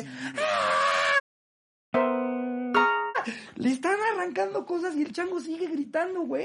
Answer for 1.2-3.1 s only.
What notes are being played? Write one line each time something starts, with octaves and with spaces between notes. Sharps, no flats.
B3 A#4 C5 E5
G#4 A#5 C#6 D#6 F6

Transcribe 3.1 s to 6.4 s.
Le están arrancando cosas y el chango sigue gritando, güey.